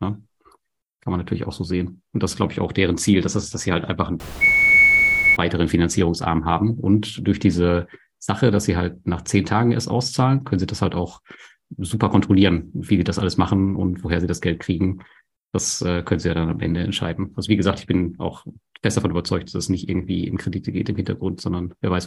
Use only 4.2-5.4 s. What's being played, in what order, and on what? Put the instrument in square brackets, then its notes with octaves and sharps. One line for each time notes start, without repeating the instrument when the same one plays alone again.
[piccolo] C#7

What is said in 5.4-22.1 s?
weiteren Finanzierungsarm haben. Und durch diese Sache, dass sie halt nach zehn Tagen erst auszahlen, können sie das halt auch super kontrollieren, wie die das alles machen und woher sie das Geld kriegen. Das äh, können Sie ja dann am Ende entscheiden. Also wie gesagt, ich bin auch fest davon überzeugt, dass es nicht irgendwie in Kredite geht im Hintergrund, sondern wer weiß,